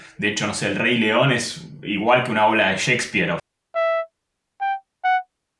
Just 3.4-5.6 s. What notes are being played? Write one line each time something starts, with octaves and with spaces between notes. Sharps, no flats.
E5
G5
F#5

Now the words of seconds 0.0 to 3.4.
De hecho, no sé, el Rey León es igual que una obra de Shakespeare, o